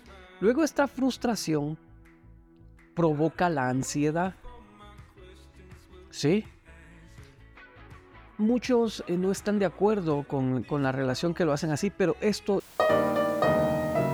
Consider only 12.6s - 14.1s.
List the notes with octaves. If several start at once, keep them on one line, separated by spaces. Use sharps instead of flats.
D#5
G2 D#3 G3 A#3 D5
D5
F1 D#2 D3 G3 D#5
C#3 F#3 A#3 E5